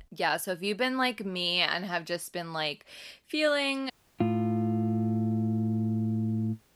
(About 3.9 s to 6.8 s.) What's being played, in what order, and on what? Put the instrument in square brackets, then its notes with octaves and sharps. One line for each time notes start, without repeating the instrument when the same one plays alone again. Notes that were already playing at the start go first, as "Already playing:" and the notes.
[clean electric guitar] A2 F4